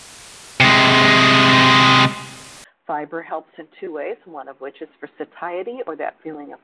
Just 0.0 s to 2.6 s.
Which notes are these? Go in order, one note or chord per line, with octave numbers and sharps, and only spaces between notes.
C3 G#3